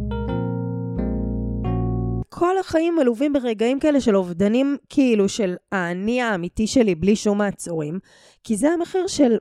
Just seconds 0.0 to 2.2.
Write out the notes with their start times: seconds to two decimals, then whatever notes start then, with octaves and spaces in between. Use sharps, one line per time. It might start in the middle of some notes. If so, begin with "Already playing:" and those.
Already playing: C2 A#2 G#3
0.11 A#4
0.28 A#2 F3 C4 A#4
0.97 A#1 A#2 G#3 C4
1.64 A#1 A#2 F3 A#3 C#4 F#4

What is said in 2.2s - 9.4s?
כל החיים מלווים ברגעים כאלה של אובדנים, כאילו, של האני האמיתי שלי בלי שום מעצורים, כי זה המחיר של